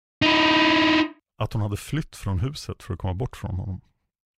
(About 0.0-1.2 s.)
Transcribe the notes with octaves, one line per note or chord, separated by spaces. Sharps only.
D#4 E4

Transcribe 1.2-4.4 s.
att hon hade flytt från huset för att komma bort från honom.